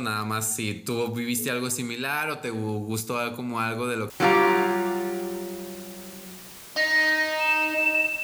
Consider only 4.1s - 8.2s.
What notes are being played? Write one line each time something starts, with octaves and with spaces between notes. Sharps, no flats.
F#3 G3 A#3 F4 G4 A#5
D#4 A#6
E7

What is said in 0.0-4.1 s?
Nada más si tú viviste algo similar o te gu- gustó como algo de lo